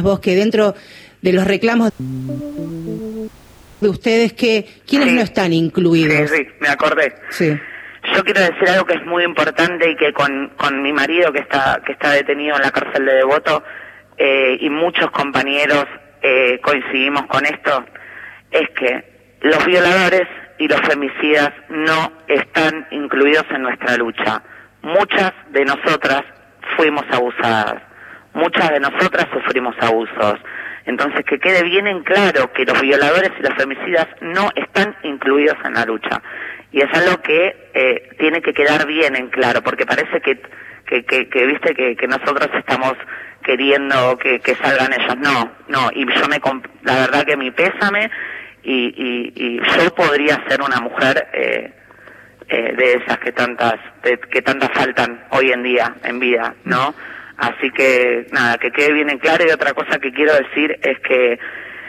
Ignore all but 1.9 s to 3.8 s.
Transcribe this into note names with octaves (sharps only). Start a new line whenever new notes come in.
C3
D4
E3
A3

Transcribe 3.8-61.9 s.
de ustedes, que ¿quiénes no están incluidos? Sí, sí, me acordé. Sí. Yo quiero decir algo que es muy importante y que con, con mi marido que está, que está detenido en la cárcel de Devoto eh, y muchos compañeros eh, coincidimos con esto, es que los violadores y los femicidas no están incluidos en nuestra lucha. Muchas de nosotras fuimos abusadas, muchas de nosotras sufrimos abusos. Entonces, que quede bien en claro que los violadores y los femicidas no están incluidos en la lucha. Y es algo que eh, tiene que quedar bien en claro, porque parece que, que, que, viste, que, que nosotros estamos queriendo que, que salgan ellos. No, no, y yo me, la verdad que mi pésame y, y, y yo podría ser una mujer eh, eh, de esas que tantas, que tantas faltan hoy en día en vida, ¿no? Así que nada, que quede bien en claro y otra cosa que quiero decir es que